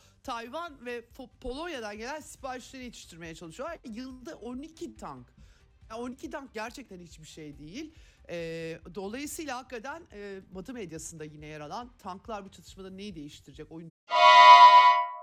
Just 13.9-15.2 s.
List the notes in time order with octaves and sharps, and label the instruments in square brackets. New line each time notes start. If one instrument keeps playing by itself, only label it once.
[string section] D#5 F5 B5 C#6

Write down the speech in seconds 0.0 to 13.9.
Tayvan ve Polonya'dan gelen siparişleri yetiştirmeye çalışıyor. Yılda 12 tank. Yani 12 tank gerçekten hiçbir şey değil. E, dolayısıyla hakikaten e, Batı medyasında yine yer alan tanklar bu çatışmada neyi değiştirecek, oyun